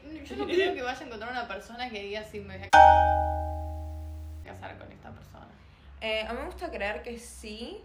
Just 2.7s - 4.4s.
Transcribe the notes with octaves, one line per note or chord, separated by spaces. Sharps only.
D#2 D#5 G5 G#5 A#5 G6